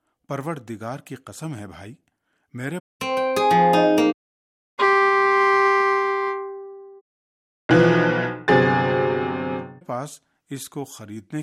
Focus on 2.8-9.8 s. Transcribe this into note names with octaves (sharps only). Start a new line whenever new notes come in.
C4
G5
G#4
F3
D#4
A#3
G4 C6
B1 E3 F3
G1 C3 F#3 G#4 A6